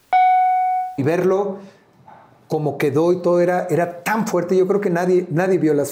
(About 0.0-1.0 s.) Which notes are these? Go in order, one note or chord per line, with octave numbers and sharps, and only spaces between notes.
F#5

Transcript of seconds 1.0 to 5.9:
Y verlo como quedó y todo era, era tan fuerte, yo creo que nadie, nadie vio las